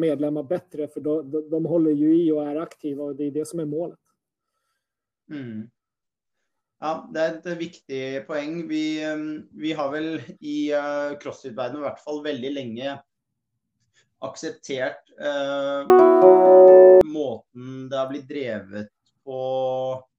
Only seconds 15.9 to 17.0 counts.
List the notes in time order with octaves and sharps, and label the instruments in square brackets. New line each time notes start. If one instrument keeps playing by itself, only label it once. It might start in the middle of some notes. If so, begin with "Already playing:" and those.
Already playing: [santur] B3 [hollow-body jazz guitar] F#4
[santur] E4
F#3
D4
A4